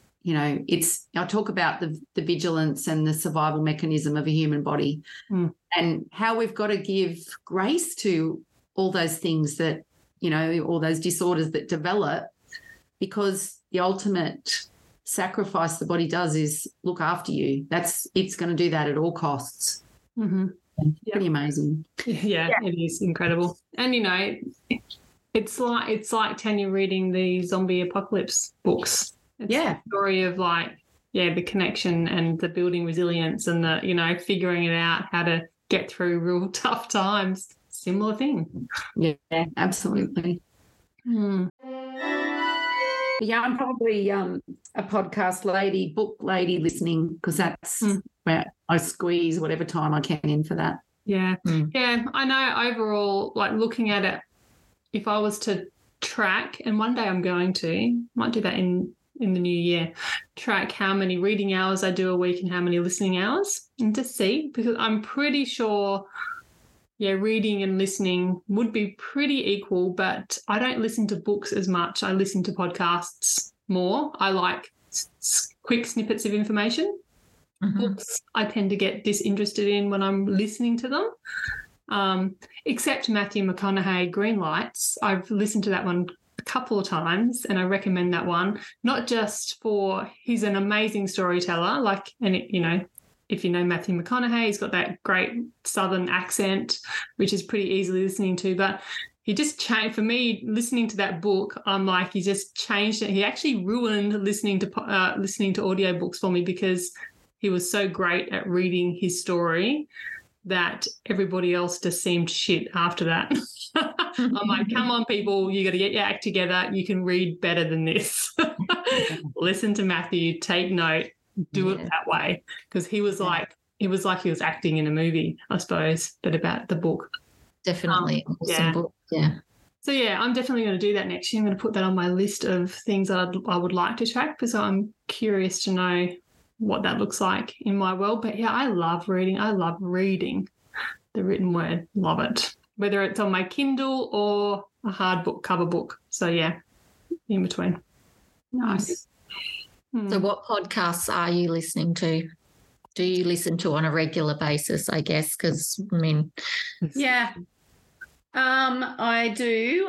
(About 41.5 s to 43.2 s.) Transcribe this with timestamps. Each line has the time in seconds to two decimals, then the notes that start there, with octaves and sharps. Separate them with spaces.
41.63 C4
41.99 D4 E4 F#4 E5 A6 A#6
42.36 B5 F#6
42.74 C5 C#7